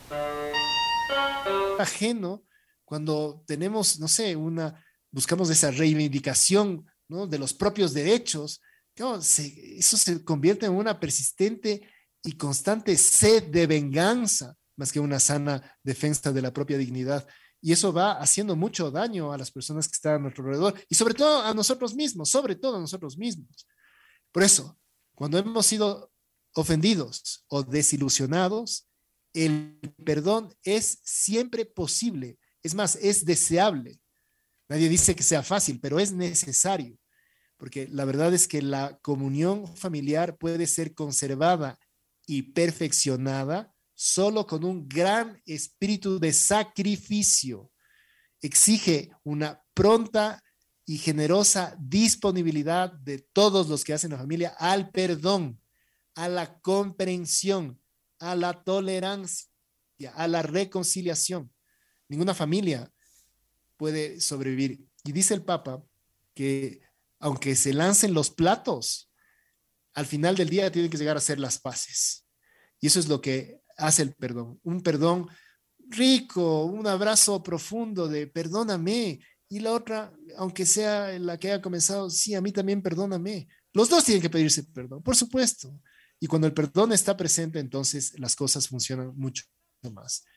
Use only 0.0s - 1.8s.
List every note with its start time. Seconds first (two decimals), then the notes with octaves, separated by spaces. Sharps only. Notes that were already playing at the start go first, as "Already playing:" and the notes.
0.11 D3
0.53 A#5
1.09 C#4
1.45 G3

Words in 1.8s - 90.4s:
ajeno, cuando tenemos, no sé, una, buscamos esa reivindicación ¿no? de los propios derechos, eso se convierte en una persistente y constante sed de venganza más que una sana defensa de la propia dignidad. Y eso va haciendo mucho daño a las personas que están a nuestro alrededor y sobre todo a nosotros mismos, sobre todo a nosotros mismos. Por eso, cuando hemos sido ofendidos o desilusionados, el perdón es siempre posible. Es más, es deseable. Nadie dice que sea fácil, pero es necesario, porque la verdad es que la comunión familiar puede ser conservada y perfeccionada solo con un gran espíritu de sacrificio. Exige una pronta y generosa disponibilidad de todos los que hacen la familia al perdón, a la comprensión, a la tolerancia, a la reconciliación. Ninguna familia puede sobrevivir. Y dice el Papa que aunque se lancen los platos, al final del día tienen que llegar a ser las paces. Y eso es lo que hace el perdón. Un perdón rico, un abrazo profundo de perdóname. Y la otra, aunque sea la que haya comenzado, sí, a mí también perdóname. Los dos tienen que pedirse perdón, por supuesto. Y cuando el perdón está presente, entonces las cosas funcionan mucho más.